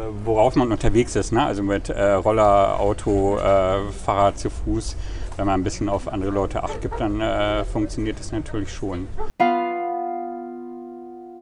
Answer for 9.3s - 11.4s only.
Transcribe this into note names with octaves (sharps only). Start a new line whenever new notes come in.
B3 F4 F5